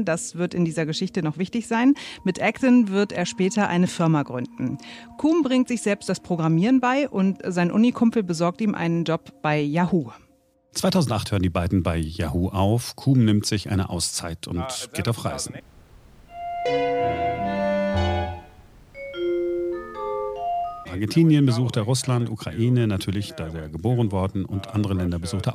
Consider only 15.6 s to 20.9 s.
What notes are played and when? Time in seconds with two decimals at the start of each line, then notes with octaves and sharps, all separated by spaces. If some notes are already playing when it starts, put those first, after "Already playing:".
16.33 F5
16.65 C#3 B4
16.97 E2 A#2 E4
17.38 G3 D4
17.94 F2 F#5 G#5
18.95 C#5
19.14 F4 C5
19.72 A#3 A4 D#6
19.95 G#4 C5 A5 D6
20.36 F5 G5
20.64 D#6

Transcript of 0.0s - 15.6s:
Das wird in dieser Geschichte noch wichtig sein. Mit Acton wird er später eine Firma gründen. Kuhm bringt sich selbst das Programmieren bei und sein Unikumpel besorgt ihm einen Job bei Yahoo. 2008 hören die beiden bei Yahoo auf. Kuhn nimmt sich eine Auszeit und geht auf Reisen.